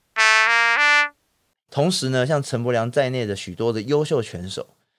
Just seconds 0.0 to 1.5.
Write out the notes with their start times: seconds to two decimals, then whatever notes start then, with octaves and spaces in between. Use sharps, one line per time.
0.18 A3
0.47 A#3
0.77 D4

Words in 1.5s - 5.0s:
同时呢，像陈柏良在内的许多的优秀选手。